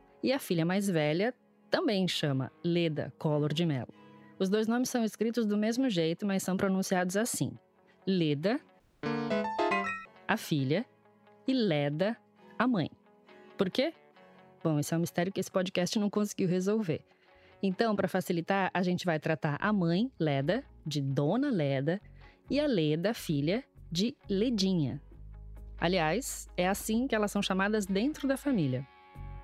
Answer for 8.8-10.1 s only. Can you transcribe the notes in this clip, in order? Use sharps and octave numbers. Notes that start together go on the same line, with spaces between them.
D3 A#3
G#3 B4 E5
A5
D#4 F4 G#4 E5 A5
G3 F5 C6 B6 D#7
E6 A#6 D#7